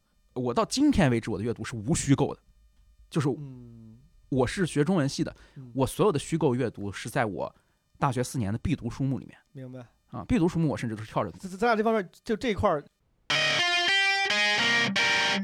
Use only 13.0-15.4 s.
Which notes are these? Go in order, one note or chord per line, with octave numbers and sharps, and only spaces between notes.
D3 D#5
F4
G4
G#4 D#5
C2 A#3
G3 A#4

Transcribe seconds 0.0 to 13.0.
我到今天为止，我的阅读是无虚构的，就是嗯我是学中文系的，嗯，我所有的虚构阅读是在我大学四年的必读书目里面明白。啊。必读书目我甚至都是跳着读。咱咱俩这方面就这一块儿